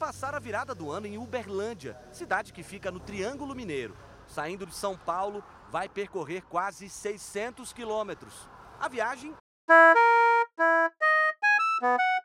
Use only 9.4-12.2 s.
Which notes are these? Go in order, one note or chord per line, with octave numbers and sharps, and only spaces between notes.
E4
A#4
E4
D#5
G#5
E6
B3
F#5